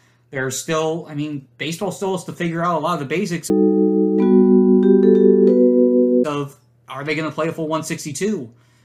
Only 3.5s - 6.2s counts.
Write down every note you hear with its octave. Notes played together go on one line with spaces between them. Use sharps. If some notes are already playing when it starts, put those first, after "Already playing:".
Already playing: G3 D#4 F#4 A4
G3 B3 F#4
G4
A4
G4
B3 F#4 B4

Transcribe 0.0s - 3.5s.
There's still, I mean, baseball still has to figure out a lot of the basics